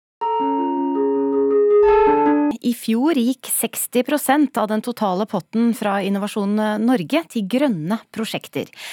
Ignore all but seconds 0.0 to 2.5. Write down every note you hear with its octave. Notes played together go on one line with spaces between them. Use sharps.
A4 A#5
C#4
F4
C#4
G#4
C#4
G#4
G#4
G#4
A5
A4 G#5
D4
D4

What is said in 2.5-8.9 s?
I fjor gikk 60% av den totale potten fra Innovasjon Norge til grønne prosjekter.